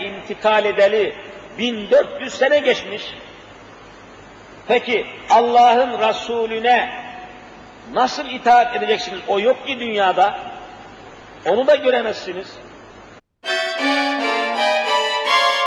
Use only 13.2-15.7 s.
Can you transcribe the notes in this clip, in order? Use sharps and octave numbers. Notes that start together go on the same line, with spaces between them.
F#4 E5 G6 A6
C#4 D5 F#5 G#5
A#3 F4 A4 D5 F5
D#5 G5 G#5 B5
A4 D5 B5
C#5 D5 F5 A#5 C6 C#6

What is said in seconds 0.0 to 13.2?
intikal edeli 1400 sene geçmiş. Peki Allah'ın Resulüne nasıl itaat edeceksiniz? O yok ki dünyada. Onu da göremezsiniz.